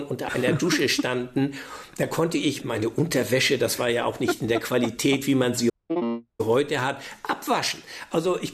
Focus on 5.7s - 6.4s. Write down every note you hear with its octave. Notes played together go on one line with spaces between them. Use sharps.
E3
F3
A#2